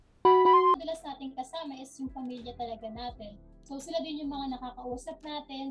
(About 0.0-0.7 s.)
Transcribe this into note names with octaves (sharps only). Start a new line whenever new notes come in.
F#4 B5
F#4 B5
C6